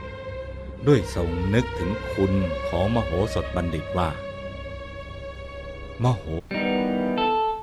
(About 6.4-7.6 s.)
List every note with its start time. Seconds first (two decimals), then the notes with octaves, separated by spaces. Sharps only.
6.51 D#3 E3 G3 B3 D#4
7.18 A4